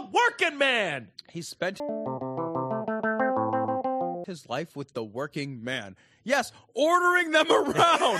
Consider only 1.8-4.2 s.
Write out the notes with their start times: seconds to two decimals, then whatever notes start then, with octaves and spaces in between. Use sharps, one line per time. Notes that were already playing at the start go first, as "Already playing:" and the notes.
Already playing: D4
1.89 A3
2.06 C3
2.21 C3
2.37 E3
2.55 C3
2.71 A3
2.88 A3
3.03 A3
3.20 C4
3.36 A2
3.53 C4
3.68 C4
3.84 C4
4.01 F3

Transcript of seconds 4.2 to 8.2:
his life with the working man. Yes, ordering them around.